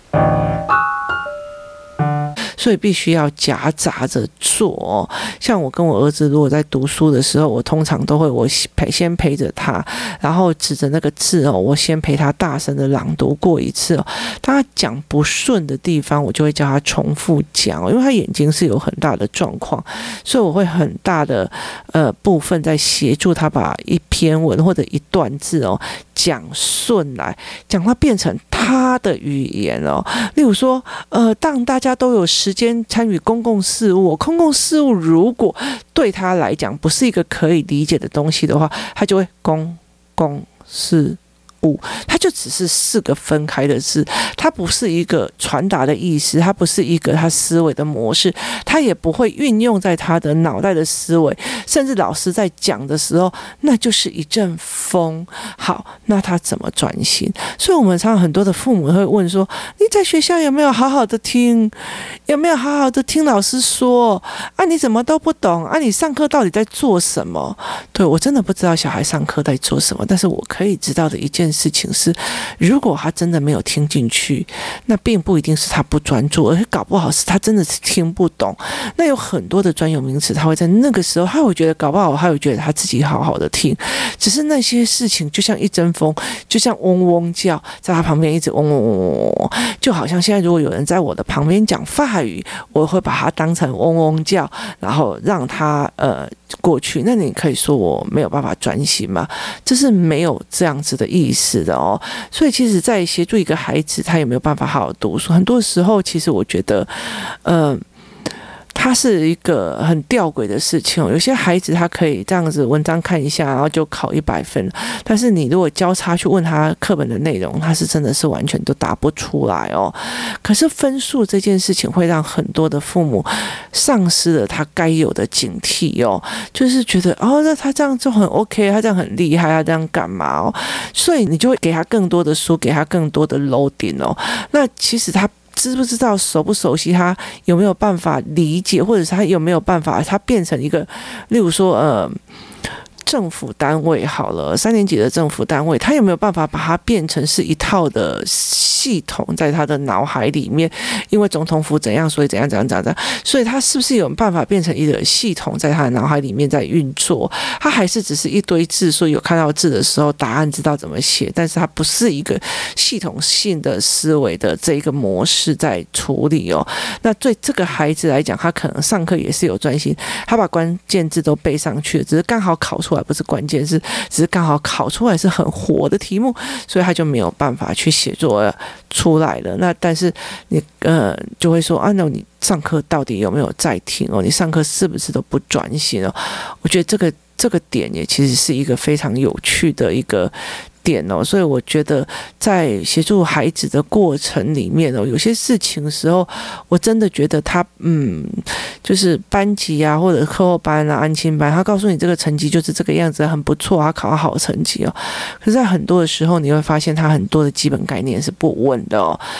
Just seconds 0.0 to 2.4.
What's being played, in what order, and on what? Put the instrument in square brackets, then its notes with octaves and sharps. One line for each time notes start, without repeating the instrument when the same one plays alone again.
[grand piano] A1 D2 [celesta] D5 D#5 G5
[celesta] G#5 C#6 F#6 [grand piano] D#6 E6
[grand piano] F6
[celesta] D5
[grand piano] D3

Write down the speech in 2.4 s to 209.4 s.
所以必须要夹杂着做哦。像我跟我儿子如果在读书的时候，我通常都会我陪先陪着他，然后指着那个字哦，我先陪他大声的朗读过一次哦。当他讲不顺的地方，我就会叫他重复讲，因为他眼睛是有很大的状况，所以我会很大的呃部分在协助他把一篇文或者一段字哦。讲顺来，讲他变成他的语言哦。例如说，呃，当大家都有时间参与公共事务，公共事务如果对他来讲不是一个可以理解的东西的话，他就会公共事。物，它就只是四个分开的字，它不是一个传达的意思，它不是一个他思维的模式，他也不会运用在他的脑袋的思维，甚至老师在讲的时候，那就是一阵风。好，那他怎么转型？所以我们常常很多的父母会问说：你在学校有没有好好的听？有没有好好的听老师说？啊，你怎么都不懂？啊，你上课到底在做什么？对，我真的不知道小孩上课在做什么，但是我可以知道的一件。事情是，如果他真的没有听进去，那并不一定是他不专注，而且搞不好是他真的是听不懂。那有很多的专有名词，他会在那个时候，他会觉得搞不好，他会觉得他自己好好的听，只是那些事情就像一阵风，就像嗡嗡叫，在他旁边一直嗡嗡嗡嗡嗡，就好像现在如果有人在我的旁边讲法语，我会把它当成嗡嗡叫，然后让他呃。过去，那你可以说我没有办法专心吗？这是没有这样子的意思的哦。所以，其实，在协助一个孩子，他有没有办法好好读书，很多时候，其实我觉得，嗯、它是一个很吊诡的事情哦。有些孩子他可以这样子文章看一下，然后就考一百分。但是你如果交叉去问他课本的内容，他是真的是完全都答不出来哦。可是分数这件事情会让很多的父母丧失了他该有的警惕哦，就是觉得哦，那他这样就很 OK，他这样很厉害，他这样干嘛哦？所以你就会给他更多的书，给他更多的 loading 哦。那其实他。知不知道熟不熟悉他有没有办法理解，或者是他有没有办法他变成一个，例如说呃。政府单位好了，三年级的政府单位，他有没有办法把它变成是一套的系统，在他的脑海里面？因为总统府怎样，所以怎样怎样怎样，所以他是不是有办法变成一个系统，在他的脑海里面在运作？他还是只是一堆字，说有看到字的时候，答案知道怎么写，但是他不是一个系统性的思维的这一个模式在处理哦。那对这个孩子来讲，他可能上课也是有专心，他把关键字都背上去，只是刚好考出来。不是关键，是只是刚好考出来是很火的题目，所以他就没有办法去写作出来了。那但是你呃就会说啊，照你上课到底有没有在听哦？你上课是不是都不专心哦？我觉得这个这个点也其实是一个非常有趣的一个。点哦，所以我觉得在协助孩子的过程里面哦，有些事情的时候，我真的觉得他嗯，就是班级啊，或者课后班啊、安亲班，他告诉你这个成绩就是这个样子，很不错啊，考好成绩哦。可是，在很多的时候，你会发现他很多的基本概念是不稳的哦，